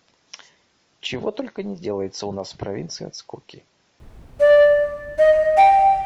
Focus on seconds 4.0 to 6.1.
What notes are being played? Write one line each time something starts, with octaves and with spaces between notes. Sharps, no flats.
D5
D#5
G5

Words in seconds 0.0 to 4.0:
Чего только не делается у нас в провинции от скуки.